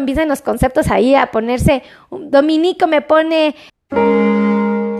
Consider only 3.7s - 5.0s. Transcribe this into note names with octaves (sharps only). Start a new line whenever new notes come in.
G#3 C#4 A#4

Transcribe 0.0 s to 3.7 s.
empiezan los conceptos ahí a ponerse. Dominico me pone